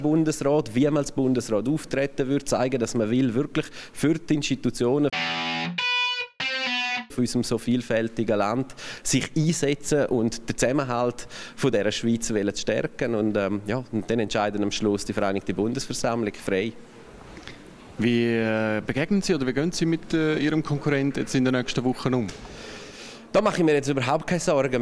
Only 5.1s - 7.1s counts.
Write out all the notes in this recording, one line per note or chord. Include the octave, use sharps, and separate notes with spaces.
E2
B4
C4
B3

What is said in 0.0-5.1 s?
Bundesrat, wie man als Bundesrat auftreten würde, zeigen, dass man will wirklich für die Institutionen